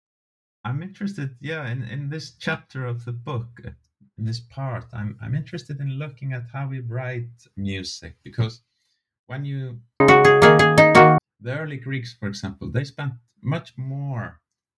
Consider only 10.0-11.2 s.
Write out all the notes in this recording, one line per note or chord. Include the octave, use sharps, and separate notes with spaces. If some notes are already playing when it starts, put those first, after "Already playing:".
Already playing: C#3 G#3 D#4
F#4
G#4
D#3 A#3 G#4
G#4
D#4
D#3 A#3 F#4